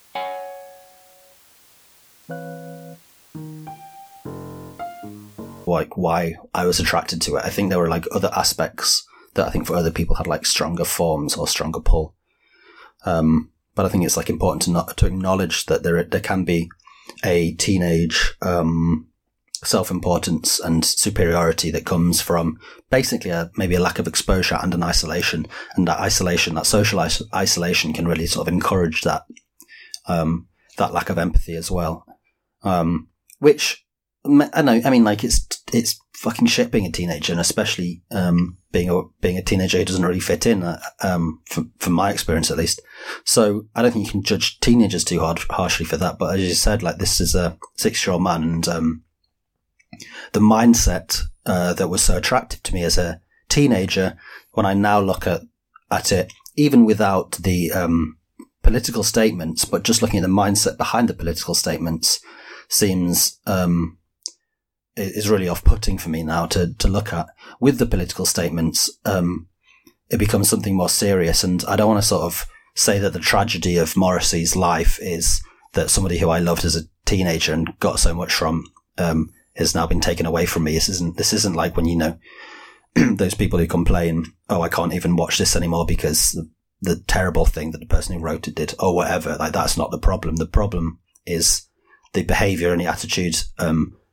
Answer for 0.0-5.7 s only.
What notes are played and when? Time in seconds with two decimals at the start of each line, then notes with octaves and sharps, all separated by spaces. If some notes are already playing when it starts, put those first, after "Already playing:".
0.15 C#5 F#5 G#5
2.29 E3 C4 B4 C#5 F5 F#6
3.35 D#3
3.67 G5
4.25 F1
4.79 F5
5.03 G#2
5.38 F#1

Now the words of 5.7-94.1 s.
like why I was attracted to it. I think there were like other aspects that I think for other people had like stronger forms or stronger pull. Um, but I think it's like important to not to acknowledge that there there can be a teenage um, self-importance and superiority that comes from basically a, maybe a lack of exposure and an isolation, and that isolation, that social is- isolation, can really sort of encourage that um, that lack of empathy as well. Um, which I know, I mean, like it's it's fucking shit being a teenager, and especially um, being a being a teenager who doesn't really fit in, uh, um, from, from my experience at least. So I don't think you can judge teenagers too hard harshly for that. But as you said, like this is a six year old man, and um, the mindset uh, that was so attractive to me as a teenager, when I now look at at it, even without the um, political statements, but just looking at the mindset behind the political statements, seems um, is really off-putting for me now to to look at. With the political statements, um, it becomes something more serious, and I don't want to sort of say that the tragedy of Morrissey's life is that somebody who I loved as a teenager and got so much from um, has now been taken away from me. This isn't this isn't like when you know those people who complain, "Oh, I can't even watch this anymore because the, the terrible thing that the person who wrote it did," or whatever. Like that's not the problem. The problem is the behavior and the attitude um,